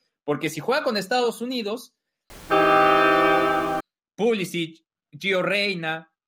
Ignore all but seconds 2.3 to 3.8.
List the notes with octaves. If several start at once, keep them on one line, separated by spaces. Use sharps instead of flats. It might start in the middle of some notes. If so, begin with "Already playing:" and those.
E3 C4 D#4 G4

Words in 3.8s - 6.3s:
Pulisic, Gio Reina,